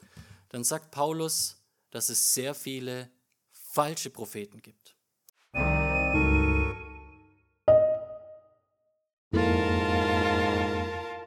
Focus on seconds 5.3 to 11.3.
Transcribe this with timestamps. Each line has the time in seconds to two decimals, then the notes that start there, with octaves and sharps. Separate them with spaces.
5.55 C2 D#3 C4 D5 D#7
6.14 C#2 G2 F#3 D#4 A4 A#4 C#6
7.68 D#5
9.33 F2 G#2 A#3 E4 F4 A4 A#4 A5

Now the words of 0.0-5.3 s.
dann sagt Paulus, dass es sehr viele falsche Propheten gibt.